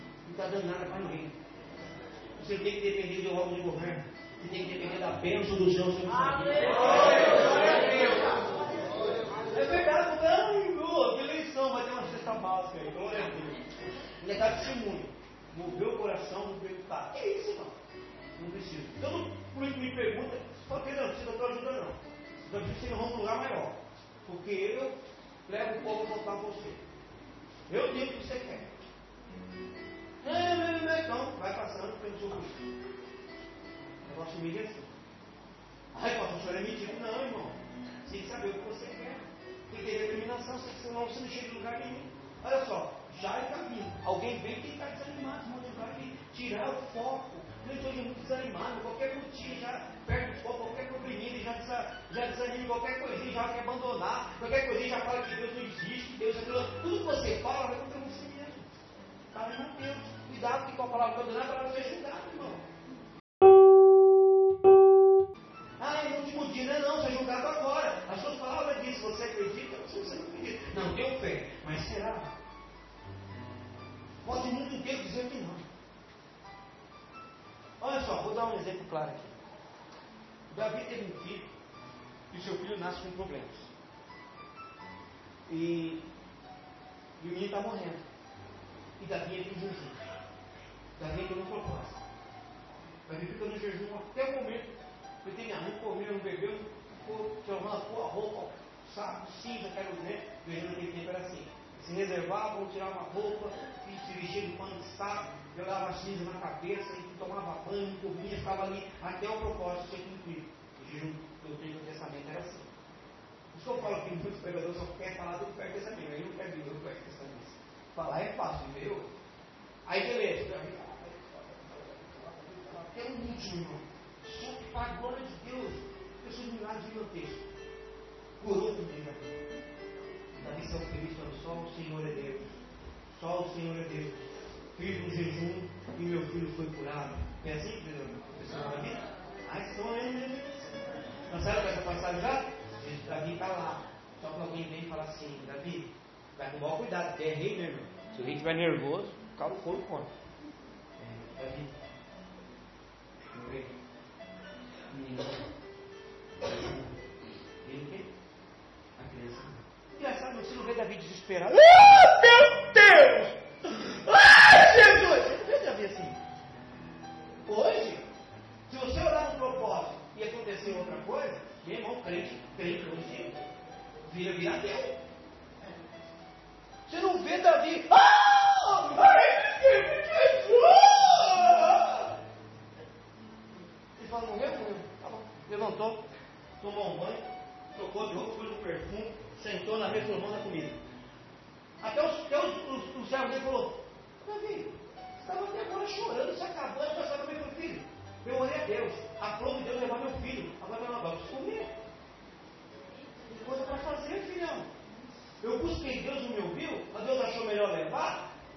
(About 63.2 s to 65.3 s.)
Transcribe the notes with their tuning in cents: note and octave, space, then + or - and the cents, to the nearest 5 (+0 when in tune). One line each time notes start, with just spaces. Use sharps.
G4 -35
G4 -30